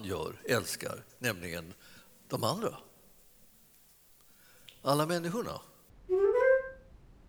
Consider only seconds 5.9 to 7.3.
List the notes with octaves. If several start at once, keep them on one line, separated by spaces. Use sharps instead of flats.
F#4
G4
A4
B4
C5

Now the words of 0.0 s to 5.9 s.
gör, älskar, nämligen de andra. Alla människorna,